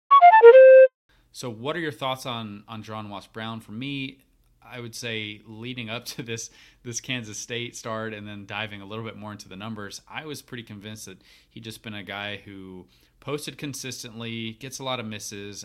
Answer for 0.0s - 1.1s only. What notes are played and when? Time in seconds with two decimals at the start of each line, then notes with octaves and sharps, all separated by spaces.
0.11 C#6
0.21 F5
0.32 A5
0.42 A#4
0.53 C5